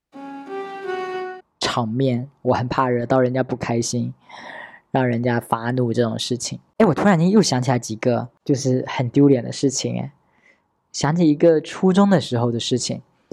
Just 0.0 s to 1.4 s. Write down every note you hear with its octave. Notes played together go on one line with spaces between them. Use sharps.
C#4
G4
F#4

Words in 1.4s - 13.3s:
场面，我很怕惹到人家不开心，让人家发怒这种事情。哎，我突然间又想起来几个就是很丢脸的事情，哎。想起一个初中的时候的事情，